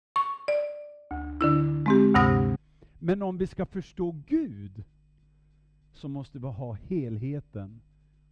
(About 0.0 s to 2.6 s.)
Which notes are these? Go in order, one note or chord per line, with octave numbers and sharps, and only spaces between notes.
C#6
D5
D2
D3 D4 E4
G#3 C4 G4
D2 G2 C3 F#5 D#6 A#6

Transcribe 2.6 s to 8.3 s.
Men om vi ska förstå Gud så måste vi ha helheten